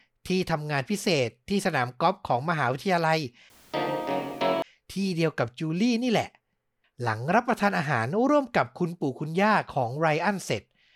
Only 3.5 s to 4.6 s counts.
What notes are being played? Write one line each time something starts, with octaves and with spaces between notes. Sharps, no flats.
D3 F3 A#3 D#4
C#3 F#3 A#3
C#3 F#3 A#3 E4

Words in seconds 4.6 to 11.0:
ที่เดียวกับจูลี่นี่แหละหลังรับประทานอาหารร่วมกับคุณปู่คุณย่าของไรอันเสร็จ